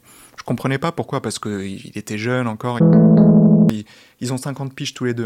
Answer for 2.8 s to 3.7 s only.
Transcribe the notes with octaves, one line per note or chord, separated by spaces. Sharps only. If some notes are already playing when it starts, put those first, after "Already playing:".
Already playing: E3 G#3
A3
G#3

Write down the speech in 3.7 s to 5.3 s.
ils ont 50 piges tous les deux.